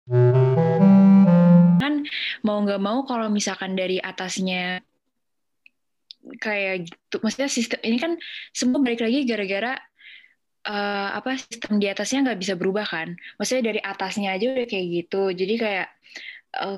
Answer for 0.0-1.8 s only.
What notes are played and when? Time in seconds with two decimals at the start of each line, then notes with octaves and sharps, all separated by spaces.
0.10 B2
0.33 C3
0.57 E3
0.80 G3
1.26 F3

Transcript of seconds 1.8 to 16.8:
kan mau nggak mau kalau misalkan dari atasnya kayak gitu, maksudnya sistem ini kan semua balik lagi gara-gara uh, apa sistem di atasnya nggak bisa berubah kan. Maksudnya dari atasnya aja udah kayak gitu. Jadi kayak uh,